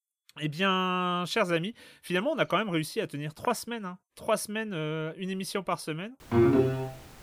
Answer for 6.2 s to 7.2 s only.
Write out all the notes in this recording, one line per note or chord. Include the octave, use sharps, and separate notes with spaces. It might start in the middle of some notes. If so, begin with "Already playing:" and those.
A#2
C#3
C3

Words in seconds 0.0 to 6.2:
Eh bien, chers amis, finalement, on a quand même réussi à tenir trois semaines. hein. Trois semaines, euh, une émission par semaine.